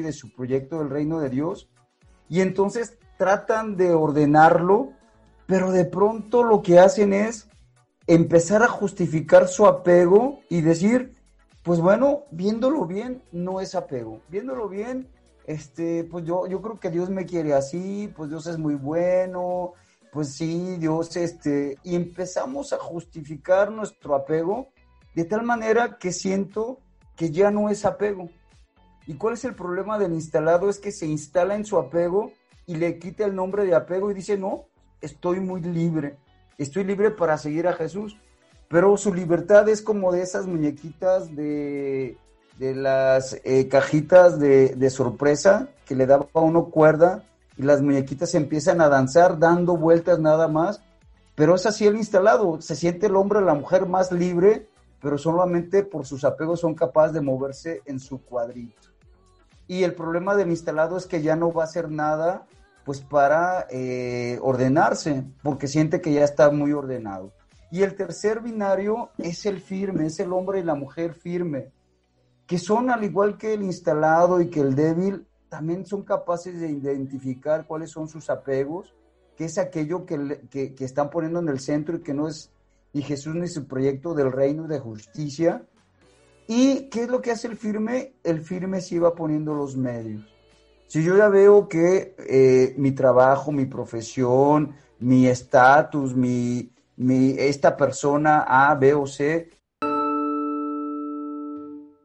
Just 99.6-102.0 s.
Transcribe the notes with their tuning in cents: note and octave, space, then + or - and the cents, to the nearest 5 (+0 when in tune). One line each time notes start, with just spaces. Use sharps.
D4 +0 A4 +0 E6 +0